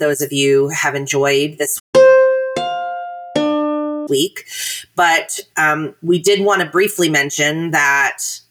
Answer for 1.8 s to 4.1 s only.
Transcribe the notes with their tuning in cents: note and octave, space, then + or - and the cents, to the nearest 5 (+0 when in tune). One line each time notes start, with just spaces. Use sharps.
C5 +5
F5 +15
D4 +30